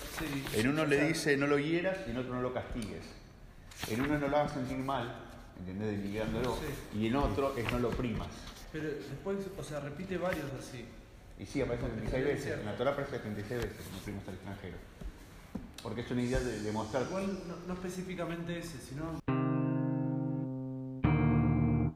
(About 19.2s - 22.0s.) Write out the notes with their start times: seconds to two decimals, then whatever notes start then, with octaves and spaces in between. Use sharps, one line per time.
19.28 C3 D#3
21.04 D2 A#2 D3 D#3 A#3